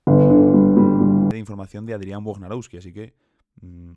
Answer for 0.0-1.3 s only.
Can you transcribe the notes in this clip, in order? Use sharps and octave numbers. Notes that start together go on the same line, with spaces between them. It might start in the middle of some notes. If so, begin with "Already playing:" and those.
G1
D3
G3
G3
G3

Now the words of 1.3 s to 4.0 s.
de información de Adrián Wojnarowski, así que mm,